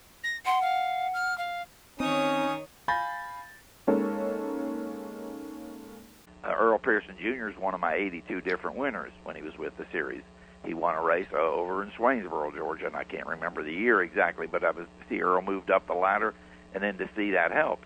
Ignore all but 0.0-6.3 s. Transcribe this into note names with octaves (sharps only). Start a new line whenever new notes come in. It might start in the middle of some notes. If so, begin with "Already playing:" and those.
A#6
F#5 C6
F5
F6
F5
D#3 C4 C#4 D#4 C#5 D#6
F5 G#5 B5 G6 A6 A#6
G#3 A#3 C#4 D#4 A4 A#4